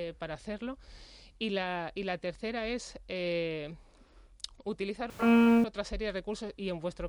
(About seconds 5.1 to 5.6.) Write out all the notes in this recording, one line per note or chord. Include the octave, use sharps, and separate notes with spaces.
A#3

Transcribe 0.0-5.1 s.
para hacerlo. Y la, y la tercera es utilizar